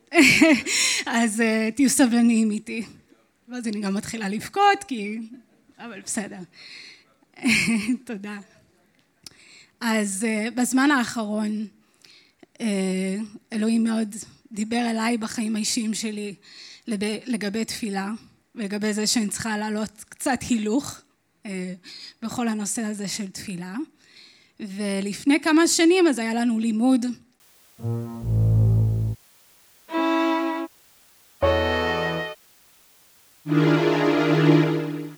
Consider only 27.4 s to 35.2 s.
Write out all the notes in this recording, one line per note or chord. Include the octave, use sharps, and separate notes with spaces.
A#2
A1
C#4 E4
E2 F#4 A4 C#5 D#5
D#3 D4 E4 F4 G#4 A#4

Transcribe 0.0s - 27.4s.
אז uh, תהיו סבלניים איתי. ואז אני גם מתחילה לבכות, כי... אבל בסדר. תודה. אז uh, בזמן האחרון uh, אלוהים מאוד דיבר אליי בחיים האישיים שלי לגבי תפילה ולגבי זה שאני צריכה לעלות קצת הילוך אה, בכל הנושא הזה של תפילה. ולפני כמה שנים אז היה לנו לימוד